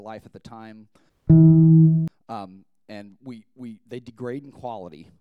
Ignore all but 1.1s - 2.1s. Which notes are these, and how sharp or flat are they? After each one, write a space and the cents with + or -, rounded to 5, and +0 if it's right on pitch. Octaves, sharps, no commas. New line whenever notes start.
E3 -35